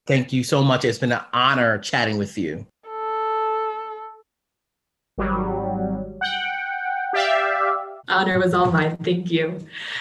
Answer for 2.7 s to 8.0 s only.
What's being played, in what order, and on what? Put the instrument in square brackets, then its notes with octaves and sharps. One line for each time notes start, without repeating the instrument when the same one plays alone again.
[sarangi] A4
[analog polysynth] G#1 F#3 G3
F#5 G5
G4 D5 E5 F5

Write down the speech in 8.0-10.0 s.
Honor was all mine. Thank you.